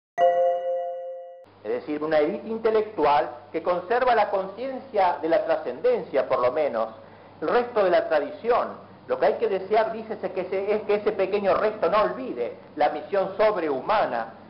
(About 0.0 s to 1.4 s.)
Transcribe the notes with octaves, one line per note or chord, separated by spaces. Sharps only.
C5 F5